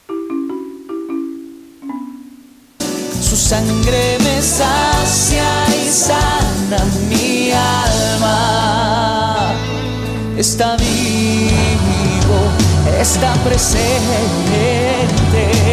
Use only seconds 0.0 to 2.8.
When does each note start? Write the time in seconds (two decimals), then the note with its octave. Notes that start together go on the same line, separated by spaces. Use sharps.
0.09 E4 G4
0.30 C#4 E4
0.50 D4 F#4
0.89 E4 G4
1.09 C#4 E4
1.82 C#4
1.89 B3 D4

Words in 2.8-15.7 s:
su sangre me sacia y sana mi alma. Está vivo, está presente,